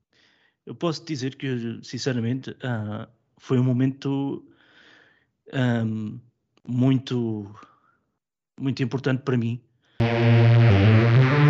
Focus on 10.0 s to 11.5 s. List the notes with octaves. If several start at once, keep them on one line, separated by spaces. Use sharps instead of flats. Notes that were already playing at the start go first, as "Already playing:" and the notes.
Already playing: A#2
G2
A2
A#2
C3
D3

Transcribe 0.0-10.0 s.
eu posso dizer que, sinceramente, uh, foi um momento um, muito, muito importante para mim,